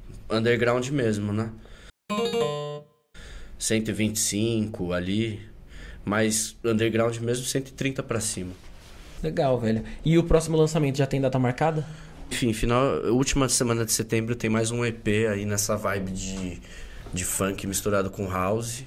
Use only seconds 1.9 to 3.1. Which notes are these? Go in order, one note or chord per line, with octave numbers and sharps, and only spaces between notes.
G#3
A#3
G#4
A#3
D3